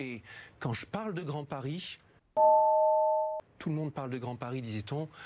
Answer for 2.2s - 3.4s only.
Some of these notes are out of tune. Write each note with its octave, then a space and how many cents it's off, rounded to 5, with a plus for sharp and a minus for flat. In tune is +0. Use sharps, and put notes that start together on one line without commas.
D#5 +0 A5 +0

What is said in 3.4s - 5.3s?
tout le monde parle de Grand Paris, disait-on.